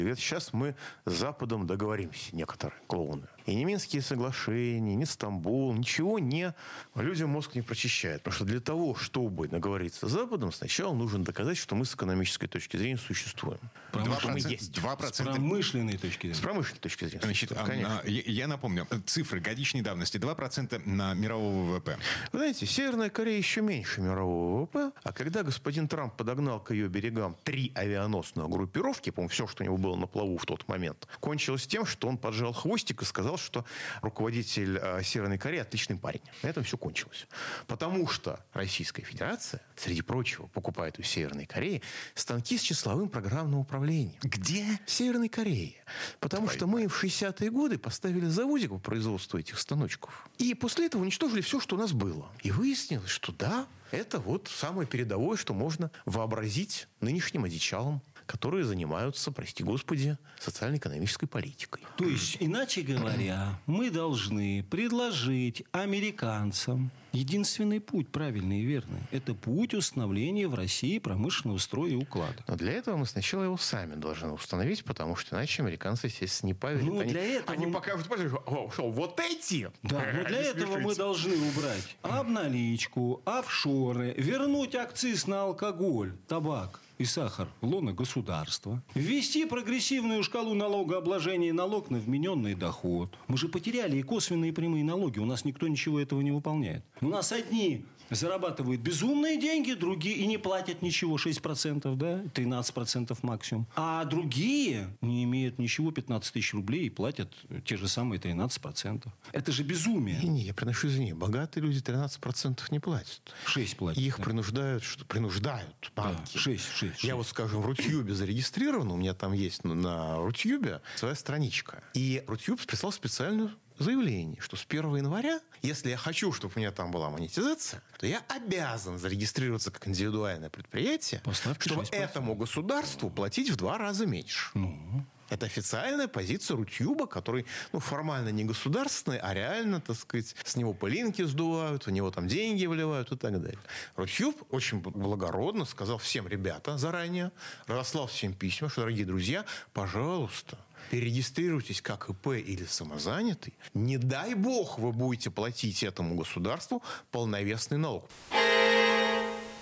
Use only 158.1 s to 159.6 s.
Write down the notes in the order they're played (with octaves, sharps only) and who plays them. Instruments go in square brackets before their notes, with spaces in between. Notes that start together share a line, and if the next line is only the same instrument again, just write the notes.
[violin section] A3 G#4 A#4 C5 A#6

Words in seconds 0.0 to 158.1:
Говорят, сейчас мы с Западом договоримся, некоторые клоуны. И ни Минские соглашения, ни Стамбул, ничего не... Людям мозг не прочищает. Потому что для того, чтобы договориться с Западом, сначала нужно доказать, что мы с экономической точки зрения существуем. 2%, что мы есть. 2%. С промышленной точки зрения. С промышленной точки зрения. Значит, а, а, я, я напомню, цифры годичной давности 2% на мирового ВВП. Вы знаете, Северная Корея еще меньше мирового мирового ВВП. А когда господин Трамп подогнал к ее берегам три авианосные группировки, по-моему, все, что у него было на плаву в тот момент, кончилось тем, что он поджал хвостик и сказал, что руководитель э, Северной Кореи отличный парень. На этом все кончилось. Потому что Российская Федерация, среди прочего, покупает у Северной Кореи станки с числовым программным управлением. Где? В Северной Корее. Потому Твою что мы в 60-е годы поставили заводик по производству этих станочков. И после этого уничтожили все, что у нас было. И выяснилось, что да, это вот самое передовое, что можно вообразить нынешним одичалам которые занимаются, прости господи, социально-экономической политикой. То есть, иначе говоря, мы должны предложить американцам единственный путь, правильный и верный. Это путь установления в России промышленного строя и уклада. Но для этого мы сначала его сами должны установить, потому что иначе американцы, естественно, не поверят. Ну, они, для этого... Они покажут, что вот эти... Да, но для этого мы должны убрать обналичку, офшоры, вернуть акциз на алкоголь, табак и сахар в лоно государства, ввести прогрессивную шкалу налогообложения и налог на вмененный доход. Мы же потеряли и косвенные и прямые налоги. У нас никто ничего этого не выполняет. У нас одни зарабатывают безумные деньги, другие и не платят ничего, 6%, да, 13% максимум. А другие не имеют ничего, 15 тысяч рублей и платят те же самые 13%. Это же безумие. Не, не, я приношу извини. Богатые люди 13% не платят. 6 платят. Их да. принуждают, что принуждают банки. Да, 6, 6, 6. Я вот, скажем, в Рутюбе зарегистрирован, у меня там есть на Рутюбе своя страничка. И Рутюб прислал специальную заявление, что с 1 января, если я хочу, чтобы у меня там была монетизация, то я обязан зарегистрироваться как индивидуальное предприятие, Поставьте чтобы этому государству платить в два раза меньше. Ну. Это официальная позиция Рутюба, который ну, формально не государственный, а реально, так сказать, с него пылинки сдувают, в него там деньги вливают и так далее. Рутюб очень благородно сказал всем ребята заранее, разослал всем письма, что, дорогие друзья, пожалуйста, перерегистрируйтесь как ИП или самозанятый, не дай бог вы будете платить этому государству полновесный налог.